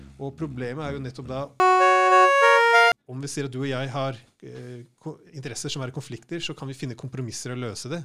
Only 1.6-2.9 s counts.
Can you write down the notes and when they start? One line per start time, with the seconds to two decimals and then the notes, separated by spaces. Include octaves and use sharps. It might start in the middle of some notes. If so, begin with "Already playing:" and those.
Already playing: F#4
1.80 C#5
2.11 C#5
2.42 A#4
2.73 F5